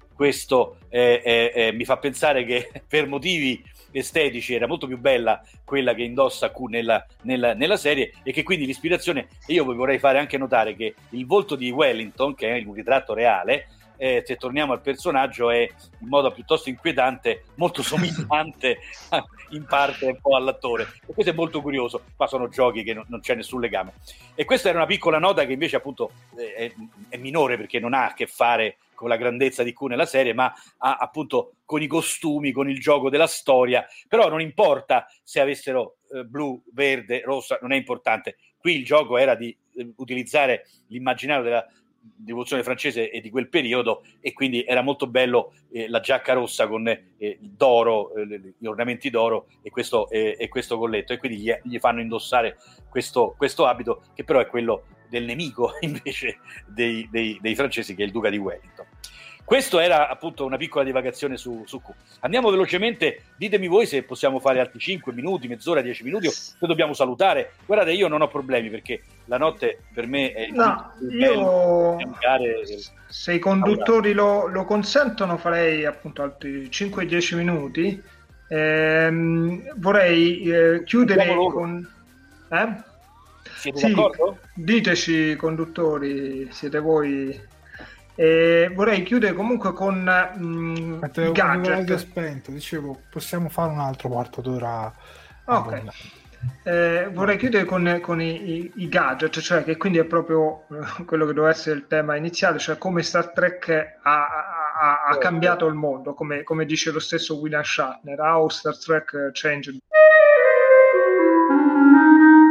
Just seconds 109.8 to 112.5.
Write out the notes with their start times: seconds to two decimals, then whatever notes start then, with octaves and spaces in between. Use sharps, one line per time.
109.94 D#5
110.10 D#5
110.20 D5
110.37 B4
110.44 C5
110.69 C5
110.94 F#4
111.19 E4
111.50 C#4
111.56 D4
111.75 C#4
111.93 D#4
112.18 D#4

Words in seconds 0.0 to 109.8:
questo eh, eh, eh, mi fa pensare che per motivi estetici era molto più bella quella che indossa Q nella, nella, nella, serie e che quindi l'ispirazione, io vi vorrei fare anche notare che il volto di Wellington, che è il ritratto reale, eh, se torniamo al personaggio, è in modo piuttosto inquietante, molto somigliante in parte un po' all'attore. E questo è molto curioso, ma sono giochi che non, non c'è nessun legame. E questa era una piccola nota che invece appunto eh, è, è minore perché non ha a che fare con la grandezza di Q nella serie, ma ha, appunto con i costumi, con il gioco della storia. Però non importa se avessero eh, blu, verde, rossa, non è importante. Qui il gioco era di eh, utilizzare l'immaginario della rivoluzione francese e di quel periodo e quindi era molto bello eh, la giacca rossa con eh, d'oro, eh, gli ornamenti d'oro e questo, e questo colletto e quindi gli, gli fanno indossare questo, questo abito che però è quello del nemico invece dei, dei, dei francesi che è il duca di Wellington. Questo era appunto una piccola divagazione su, su Q. Andiamo velocemente, ditemi voi se possiamo fare altri 5 minuti, mezz'ora, 10 minuti o se dobbiamo salutare. Guardate, io non ho problemi perché la notte per me è no, io se i conduttori lo, lo, consentono farei appunto altri 5-10 minuti. Ehm, vorrei eh, chiudere con... Eh? Siete sì, d'accordo? Diteci conduttori, siete voi e vorrei chiudere comunque con mh, Aspetta, gadget. spento, dicevo, possiamo fare un altro quarto d'ora. Ok. Eh, vorrei chiudere con, con i, i, i, gadget, cioè che quindi è proprio eh, quello che doveva essere il tema iniziale, cioè come Star Trek ha, ha, ha cambiato il mondo, come, come, dice lo stesso William Shatner, How Star Trek Changed